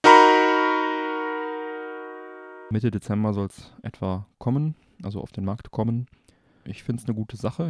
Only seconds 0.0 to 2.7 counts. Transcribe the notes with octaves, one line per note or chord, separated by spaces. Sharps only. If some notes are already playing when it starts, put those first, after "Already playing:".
D#4 F#4 A#4 A#5 B5 C#6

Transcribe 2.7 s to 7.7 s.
Mitte Dezember soll es etwa kommen, also auf den Markt kommen. Ich finde es eine gute Sache.